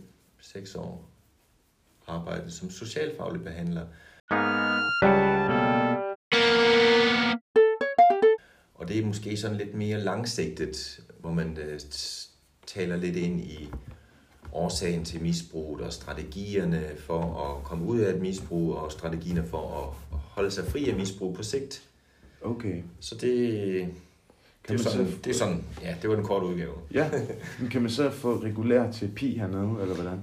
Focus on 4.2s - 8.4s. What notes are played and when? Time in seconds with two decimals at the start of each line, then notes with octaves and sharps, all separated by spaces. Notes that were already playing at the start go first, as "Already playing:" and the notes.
4.31 G#2 G#3 A#3 B3 D#4 F6
5.02 C#2 F#3 G3 B4 F#5 A5
5.49 B2 A#3 A4
6.33 A#3 B3 A#4
7.56 A4
7.81 C#5
7.98 F5
8.10 G4
8.22 A4